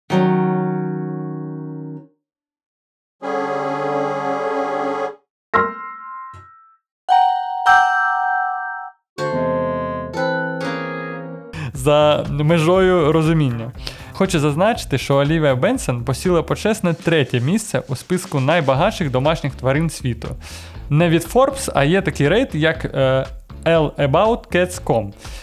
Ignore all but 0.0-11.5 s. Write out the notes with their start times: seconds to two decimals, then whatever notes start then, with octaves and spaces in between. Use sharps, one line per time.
0.10 D#3 F#3 C#4
3.22 D3 G3 C#4 G#4
5.54 C6 E6 F6 A#6
7.09 F#5 G5 A#5
7.66 F#5 G5 A#5 D6 E6 G6
9.18 D3 A3 F#4 C5
9.32 E2 C3 G#3
10.13 E3 C4 A4 B4
10.61 A#3 C#4 G#4